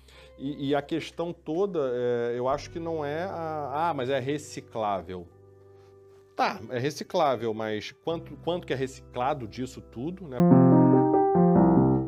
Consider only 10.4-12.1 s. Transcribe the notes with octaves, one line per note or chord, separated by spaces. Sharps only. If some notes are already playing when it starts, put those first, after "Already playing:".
Already playing: F3
C3
D#4
G4
G4
F3
C2
C3